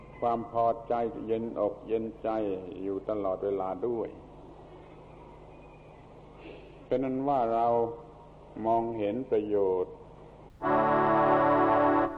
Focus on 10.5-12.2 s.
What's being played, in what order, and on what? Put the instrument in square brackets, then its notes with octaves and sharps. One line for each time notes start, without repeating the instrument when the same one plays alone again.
[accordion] A2 D3 D4 E4 F#4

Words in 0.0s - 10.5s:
ความพอใจเย็นอกเย็นใจอยู่ตลอดเวลาด้วยเป็นนั้นว่าเรามองเห็นประโยชน์